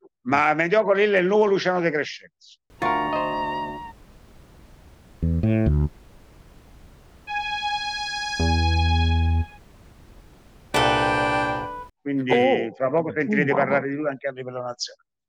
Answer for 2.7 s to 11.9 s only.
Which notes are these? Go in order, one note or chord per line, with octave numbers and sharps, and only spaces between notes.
D2 F4 A#4 A#5 C#6 A6
C5 D#5
E2
A2
D2
G#5
E2
C2 A#2 D4 A4 B4 G5